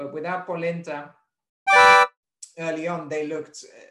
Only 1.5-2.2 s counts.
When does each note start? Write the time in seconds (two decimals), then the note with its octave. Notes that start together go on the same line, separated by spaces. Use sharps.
1.67 G5
1.70 D6
1.73 D5
1.75 B4
1.78 E6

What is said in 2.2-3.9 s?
early on, they looked,